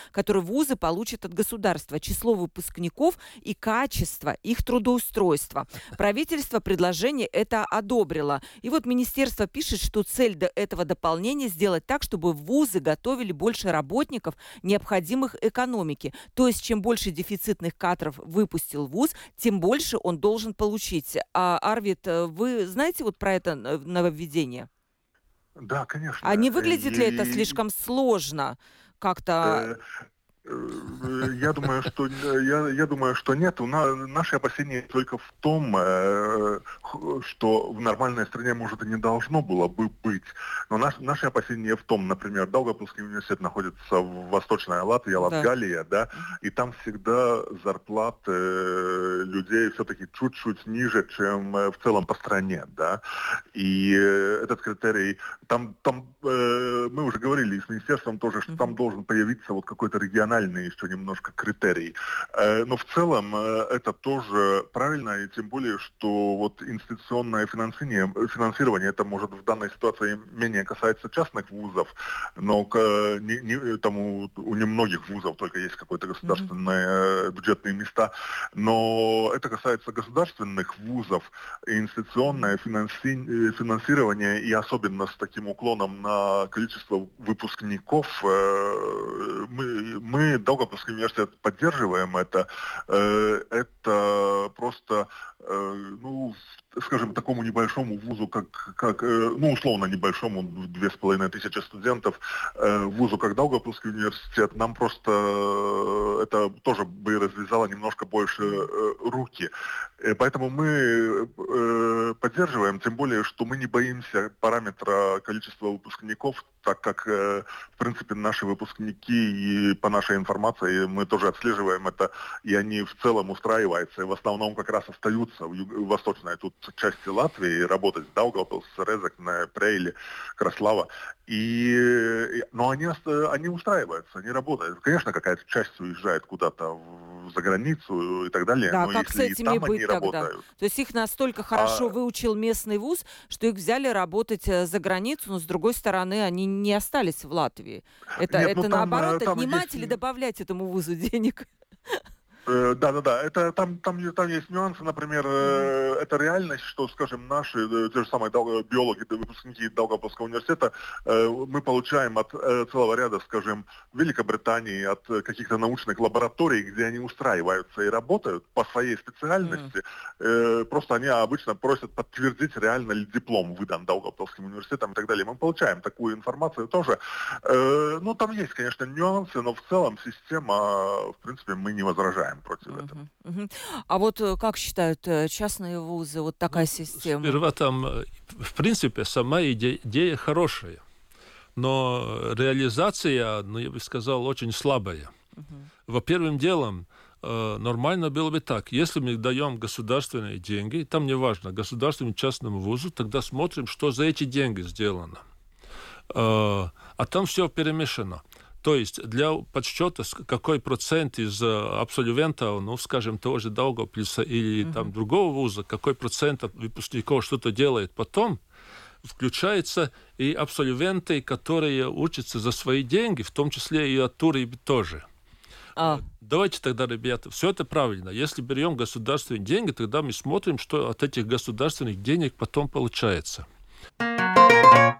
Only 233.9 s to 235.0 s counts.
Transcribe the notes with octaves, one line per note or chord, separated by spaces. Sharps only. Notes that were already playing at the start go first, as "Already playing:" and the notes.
A#3
F#3
A#3 C5
A#2 A#4
C5
A#2 C#5